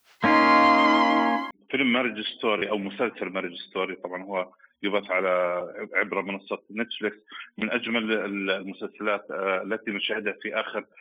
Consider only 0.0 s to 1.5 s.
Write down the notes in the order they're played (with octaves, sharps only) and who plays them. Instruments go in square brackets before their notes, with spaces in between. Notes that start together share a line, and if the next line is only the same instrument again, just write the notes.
[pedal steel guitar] A#3 C#4 F4 [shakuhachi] D#4 [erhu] C6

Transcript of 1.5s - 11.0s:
فيلم Marriage Story أو مسلسل Marriage Story طبعا هو يبث على عبر منصة نتفليكس. من أجمل المسلسلات آه، التي نشاهدها في آخر